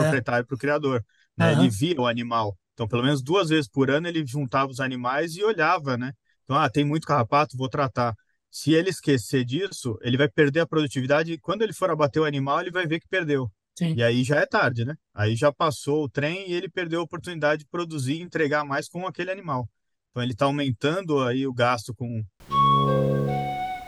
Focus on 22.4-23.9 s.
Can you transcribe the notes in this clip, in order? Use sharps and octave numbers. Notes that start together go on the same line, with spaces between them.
C#2 C#6
C5
F#5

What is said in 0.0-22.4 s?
proprietário, para o criador, né? Ele Aham. via o animal. Então, pelo menos duas vezes por ano ele juntava os animais e olhava, né? Então, ah, tem muito carrapato, vou tratar. Se ele esquecer disso, ele vai perder a produtividade e quando ele for abater o animal, ele vai ver que perdeu. Sim. E aí já é tarde, né? Aí já passou o trem e ele perdeu a oportunidade de produzir e entregar mais com aquele animal. Então ele está aumentando aí o gasto com